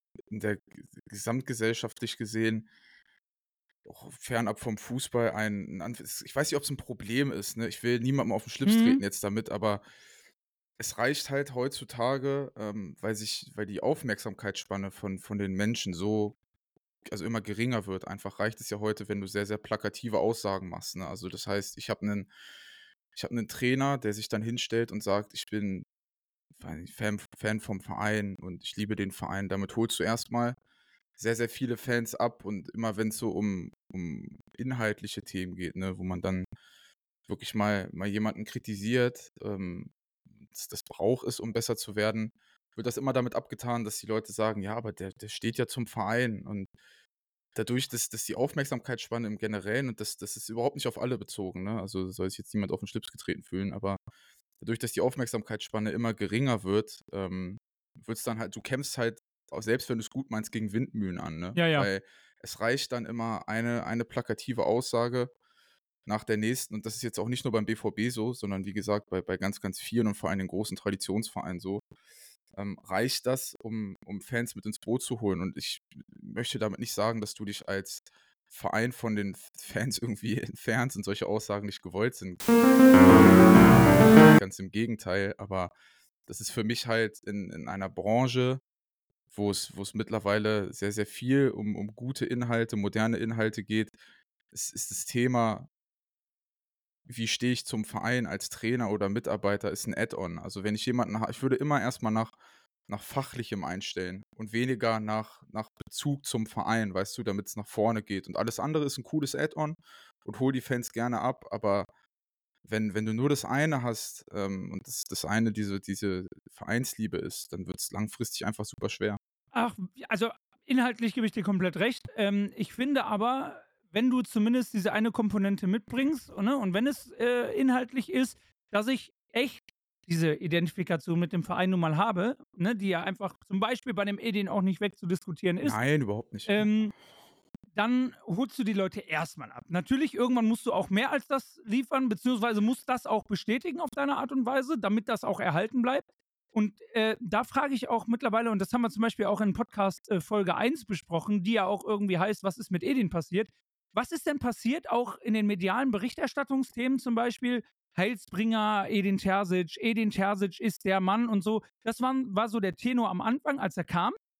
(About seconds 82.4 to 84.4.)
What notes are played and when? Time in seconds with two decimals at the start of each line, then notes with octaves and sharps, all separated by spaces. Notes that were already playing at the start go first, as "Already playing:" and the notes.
82.48 A#3
82.63 C4
82.79 C4
82.94 F#2
83.09 A2
83.25 F#3
83.40 A2
83.55 C2
83.70 C2
83.86 D4
84.00 A3
84.17 D#3